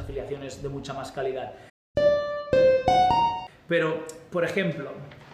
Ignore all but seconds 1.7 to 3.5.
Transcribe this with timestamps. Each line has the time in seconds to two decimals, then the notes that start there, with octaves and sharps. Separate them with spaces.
1.97 D5
2.53 C5
2.88 F#5
3.11 A#5